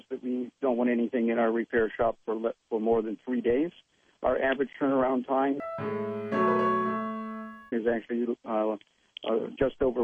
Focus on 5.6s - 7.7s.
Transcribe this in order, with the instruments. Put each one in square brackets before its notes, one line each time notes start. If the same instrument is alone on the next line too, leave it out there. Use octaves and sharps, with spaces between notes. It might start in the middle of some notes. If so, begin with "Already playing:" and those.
Already playing: [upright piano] E5
A2 G#3
B2 F#3 A3 C#5
B4
C#5
A3